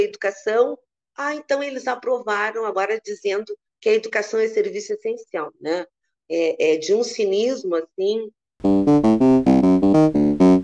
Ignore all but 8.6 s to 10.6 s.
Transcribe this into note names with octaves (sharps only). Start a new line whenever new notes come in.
G2
D3
A2
C3
C2
F#2
G2
D#3
D2
F#2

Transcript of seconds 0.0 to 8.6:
a educação, ah, então eles aprovaram agora dizendo que a educação é serviço essencial, né? É, é de um cinismo assim